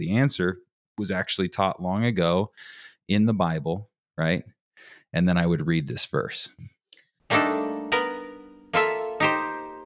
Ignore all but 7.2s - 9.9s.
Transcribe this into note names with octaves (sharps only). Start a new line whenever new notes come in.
G3 A3 A#3 D4 D#4 A4
B3 A#4
A#3 F4 A4 E5
D#4 G4 C5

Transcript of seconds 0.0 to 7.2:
The answer was actually taught long ago in the Bible, right? And then I would read this verse.